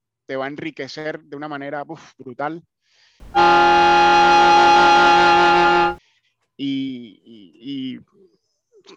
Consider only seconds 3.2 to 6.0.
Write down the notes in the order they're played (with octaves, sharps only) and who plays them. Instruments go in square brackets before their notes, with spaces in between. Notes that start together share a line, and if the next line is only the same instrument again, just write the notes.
[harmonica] F3 G#5 F6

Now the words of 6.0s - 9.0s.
y,